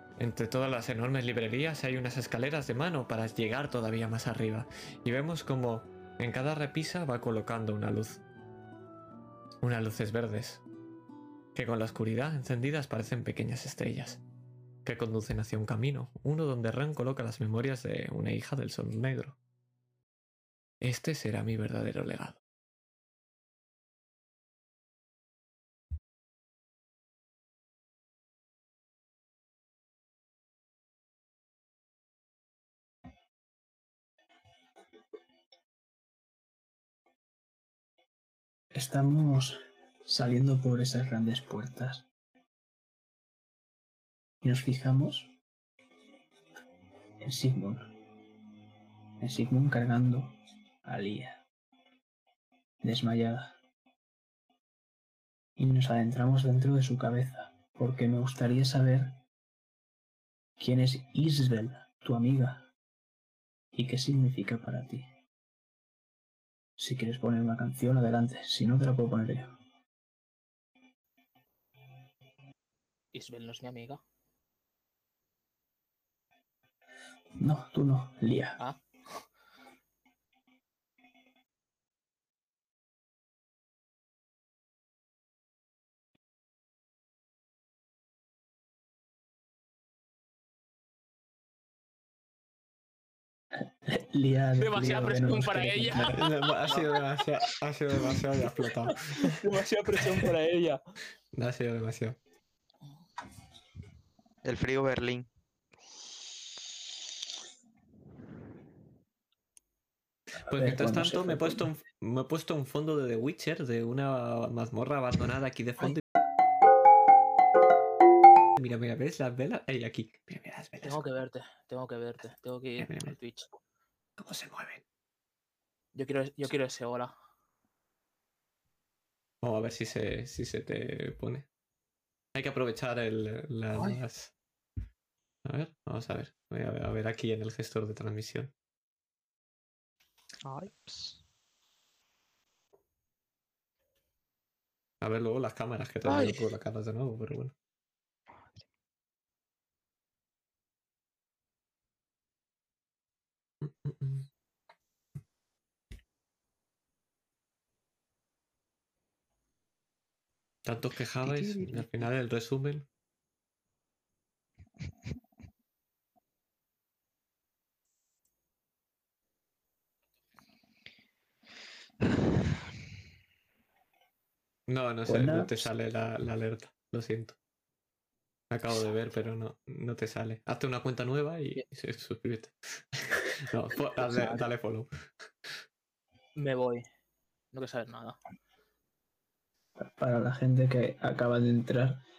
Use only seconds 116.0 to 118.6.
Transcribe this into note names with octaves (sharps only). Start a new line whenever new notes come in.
C#4 F5
F#5
F#4 A4 C5 G5
G#5
C#4 G5
F#5
F#4 A4 C5
F#5
F5
F4 F#5
G5
A5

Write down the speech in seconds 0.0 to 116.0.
entre todas las enormes librerías, hay unas escaleras de mano para llegar todavía más arriba, y vemos como en cada repisa va colocando una luz. Unas luces verdes, que con la oscuridad encendidas parecen pequeñas estrellas, que conducen hacia un camino, uno donde Ran coloca las memorias de una hija del sol negro. Este será mi verdadero legado. Estamos saliendo por esas grandes puertas. Y nos fijamos en Sigmund. En Sigmund cargando a Lía, desmayada. Y nos adentramos dentro de su cabeza, porque me gustaría saber quién es Isabel, tu amiga, y qué significa para ti. Si quieres poner una canción, adelante. Si no, te la puedo poner yo. Isabel no es mi amiga. No, tú no, Lía. Ah. Demasiada presión para ella. ha sido demasiado, ha sido demasiado ya explotado. Demasiada presión para ella. Ha sido demasiado. El frío Berlín. Pues ver mientras tanto me he, puesto un, me he puesto un fondo de The Witcher, de una mazmorra abandonada aquí de fondo.